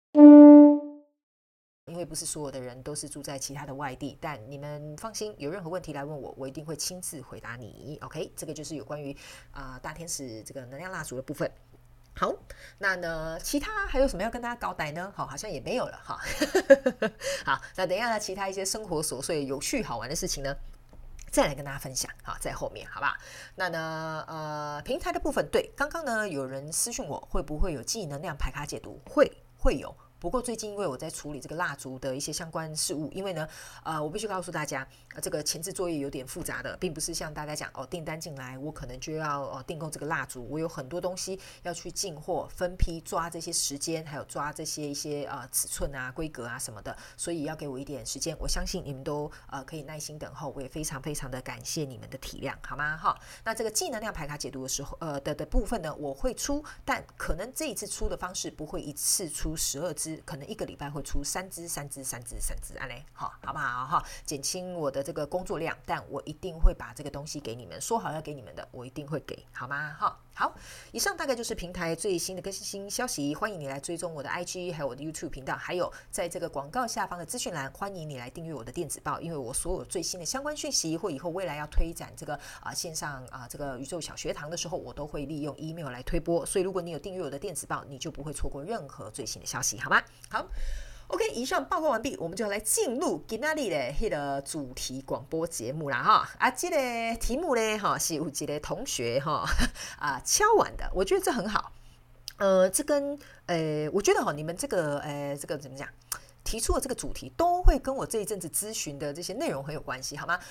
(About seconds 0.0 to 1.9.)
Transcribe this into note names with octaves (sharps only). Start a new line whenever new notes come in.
D4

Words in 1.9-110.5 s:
因为不是所有的人都是住在。其他的外地，但你们放心，有任何问题来问我，我一定会亲自回答你。OK，这个就是有关于 啊大天使这个能量蜡烛的部分。好，那呢，其他还有什么要跟大家交代呢？好，好像也没有了哈。好，那等一下其他一些生活琐碎、有趣好玩的事情呢，再来跟大家分享。好，在后面，好吧？那呢，呃，平台的部分，对，刚刚呢有人私讯我，会不会有记忆能量牌卡解读？会，会有。不过最近因为我在处理这个蜡烛的一些相关事务，因为呢，呃，我必须告诉大家，这个前置作业有点复杂的，并不是像大家讲哦，订单进来我可能就要哦订购这个蜡烛，我有很多东西要去进货、分批抓这些时间，还有抓这些一些呃尺寸啊、规格啊什么的，所以要给我一点时间。我相信你们都呃可以耐心等候，我也非常非常的感谢你们的体谅，好吗？哈，那这个技能量牌卡解读的时候，呃的的部分呢，我会出，但可能这一次出的方式不会一次出十二支。可能一个礼拜会出三支、三支、三支、三支，安嘞，好，好不好？哈，减轻我的这个工作量，但我一定会把这个东西给你们，说好要给你们的，我一定会给，好吗？哈，好，以上大概就是平台最新的更新消息，欢迎你来追踪我的 IG，还有我的 YouTube 频道，还有在这个广告下方的资讯栏，欢迎你来订阅我的电子报，因为我所有最新的相关讯息，或以后未来要推展这个啊线上啊这个宇宙小学堂的时候，我都会利用 email 来推播，所以如果你有订阅我的电子报，你就不会错过任何最新的消息，好吗？好，OK，以上报告完毕，我们就来进入今天的 迄个主题广播节目啦哈。啊，这个题目呢，哈，是有几个同学哈啊敲完的，我觉得这很好。呃，这跟呃，我觉得哈，你们这个呃，这个怎么讲？提出的这个主题都会跟我这一阵子咨询的这些内容很有关系，好吗？